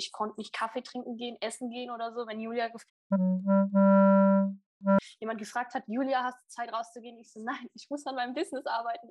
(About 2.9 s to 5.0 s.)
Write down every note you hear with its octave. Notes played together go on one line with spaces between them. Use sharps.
G3
F#3
G3
G3
G3